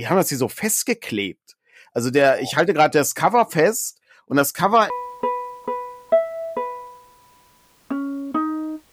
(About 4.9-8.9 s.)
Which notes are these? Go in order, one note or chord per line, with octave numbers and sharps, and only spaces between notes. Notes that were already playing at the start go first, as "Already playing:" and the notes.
Already playing: B4
B4
B4
E5
B4
C#4
D#4